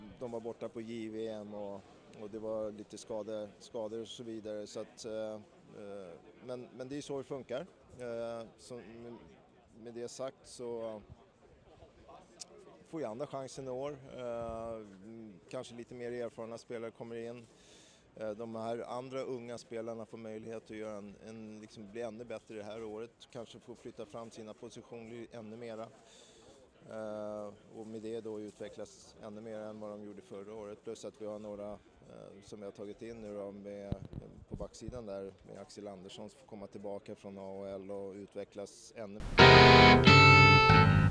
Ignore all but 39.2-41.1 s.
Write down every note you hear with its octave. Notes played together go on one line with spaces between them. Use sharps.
E2 C3 G#3 B3 A#4
G2 C#3 G3 A4
G#1 F#2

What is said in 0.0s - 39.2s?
de var borta på JVM och, och det var lite skador, skador och så vidare så att men, men det är så det funkar. Så, med det sagt så får ju andra chansen i år. Eh, kanske lite mer erfarna spelare kommer in. Eh, de här andra unga spelarna får möjlighet att göra en, en, liksom bli ännu bättre det här året. Kanske få flytta fram sina positioner ännu mera. Uh, och med det då utvecklas ännu mer än vad de gjorde förra året. Plus att vi har några uh, som vi har tagit in nu då med, på backsidan där med Axel Andersson som får komma tillbaka från AHL och utvecklas ännu